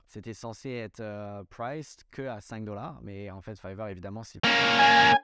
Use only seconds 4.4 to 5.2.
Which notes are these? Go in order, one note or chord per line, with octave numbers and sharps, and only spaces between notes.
A#3 C#4
G#5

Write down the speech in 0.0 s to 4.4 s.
C'était censé être euh, priced que à 5 dollars, mais en fait, Fiverr, évidemment, s'ils